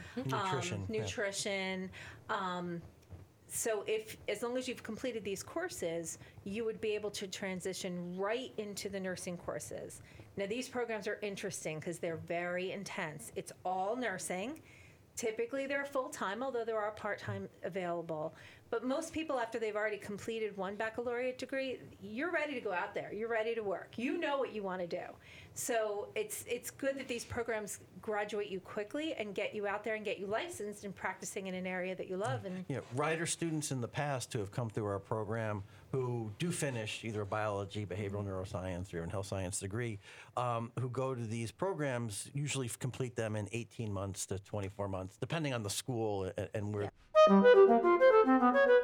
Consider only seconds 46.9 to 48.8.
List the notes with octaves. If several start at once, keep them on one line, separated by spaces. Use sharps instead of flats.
D#5
G3
B4
G4
A#3
F4
C5
A4
C4
B3
C#5
B4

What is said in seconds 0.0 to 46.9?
Nutrition, um, yeah. nutrition. Um, so if as long as you've completed these courses, you would be able to transition right into the nursing courses. Now these programs are interesting because they're very intense. It's all nursing. Typically, they're full time, although there are part time available. But most people, after they've already completed one baccalaureate degree, you're ready to go out there. You're ready to work. You know what you want to do. So it's it's good that these programs graduate you quickly and get you out there and get you licensed and practicing in an area that you love. And know, Rider students in the past who have come through our program who do finish either a biology, behavioral neuroscience, or even health science degree, um, who go to these programs usually complete them in 18 months to 24 months, depending on the school and, and where Yes.